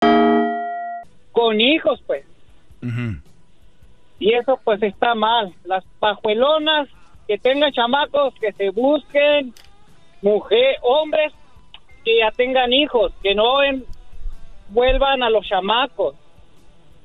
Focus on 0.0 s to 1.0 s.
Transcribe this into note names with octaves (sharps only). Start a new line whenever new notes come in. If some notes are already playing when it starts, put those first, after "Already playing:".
A#3 D#4 G#4 F5